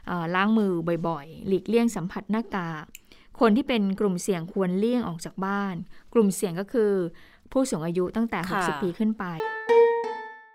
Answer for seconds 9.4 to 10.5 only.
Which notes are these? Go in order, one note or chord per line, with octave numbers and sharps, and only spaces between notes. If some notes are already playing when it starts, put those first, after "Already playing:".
Already playing: A4
A#4
A4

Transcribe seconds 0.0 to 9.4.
ล้างมือบ่อยๆ หลีกเลี่ยงสัมผัสหน้ากากคนที่เป็นกลุ่มเสี่ยงควรเลี่ยงออกจากบ้านกลุ่มเสี่ยงก็คือ ผู้สูงอายุตั้งแต่ 60 ปีขึ้นไป